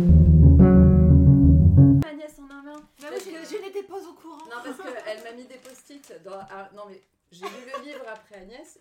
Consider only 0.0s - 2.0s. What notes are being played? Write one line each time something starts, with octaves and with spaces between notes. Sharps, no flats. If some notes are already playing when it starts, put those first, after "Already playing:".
Already playing: F3
D#2
D#2
C#3
C#3 F#3
D#2
D#2
C#3
C#3
D#2
F#2
C#3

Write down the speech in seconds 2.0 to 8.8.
Agnès en a un. Bah oui, que- je, je n'étais pas au courant. Non, parce qu'elle m'a mis des post-it. Dans... ah, non, mais j'ai lu le livre après Agnès.